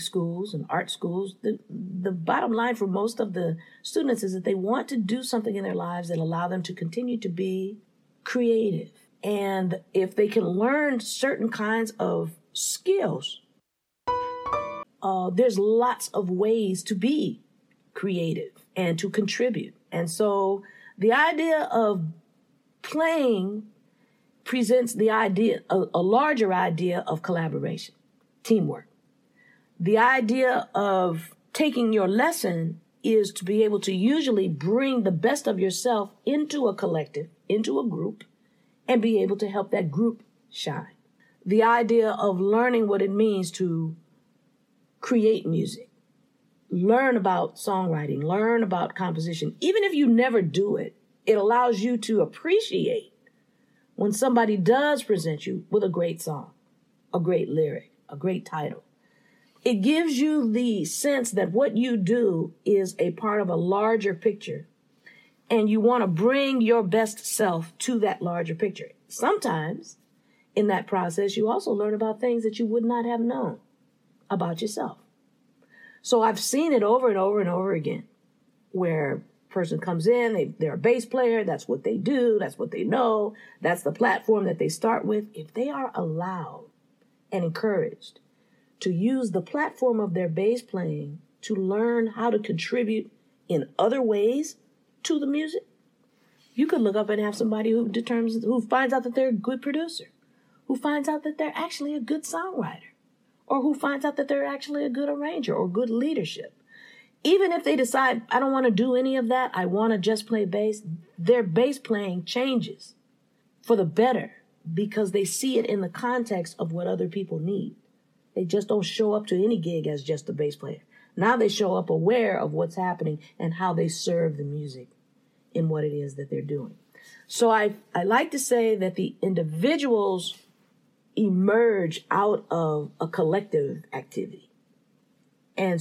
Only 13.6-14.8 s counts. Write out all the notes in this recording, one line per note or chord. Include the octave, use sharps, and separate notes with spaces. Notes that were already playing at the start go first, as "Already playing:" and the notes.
B4 B5
C#6
D5 D6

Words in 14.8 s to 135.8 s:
Uh, there's lots of ways to be creative and to contribute. And so the idea of playing presents the idea, a, a larger idea of collaboration, teamwork. The idea of taking your lesson is to be able to usually bring the best of yourself into a collective, into a group, and be able to help that group shine the idea of learning what it means to create music, learn about songwriting, learn about composition. Even if you never do it, it allows you to appreciate when somebody does present you with a great song, a great lyric, a great title. It gives you the sense that what you do is a part of a larger picture and you want to bring your best self to that larger picture. Sometimes in that process, you also learn about things that you would not have known about yourself. So I've seen it over and over and over again where person comes in, they, they're a bass player, that's what they do, that's what they know, that's the platform that they start with. If they are allowed and encouraged to use the platform of their bass playing to learn how to contribute in other ways to the music, you could look up and have somebody who determines, who finds out that they're a good producer who finds out that they're actually a good songwriter or who finds out that they're actually a good arranger or good leadership. Even if they decide, I don't want to do any of that, I want to just play bass, their bass playing changes for the better because they see it in the context of what other people need. They just don't show up to any gig as just a bass player. Now they show up aware of what's happening and how they serve the music in what it is that they're doing. So I, I like to say that the individuals emerge out of a collective activity. And